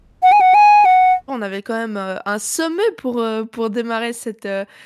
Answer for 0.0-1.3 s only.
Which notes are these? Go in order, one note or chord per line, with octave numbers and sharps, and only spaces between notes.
F#5
G#5
F#5
G#5
F#5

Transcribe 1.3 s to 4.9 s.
On avait quand même euh, un sommet pour euh, pour démarrer cette euh,